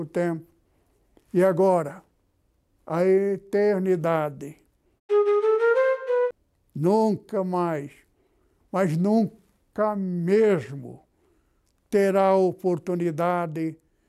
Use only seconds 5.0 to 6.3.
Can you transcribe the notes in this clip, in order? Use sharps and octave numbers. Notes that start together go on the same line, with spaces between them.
G#4
G#4
A4
A#4
C5
B4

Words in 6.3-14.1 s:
nunca mais, mas nunca mesmo terá a oportunidade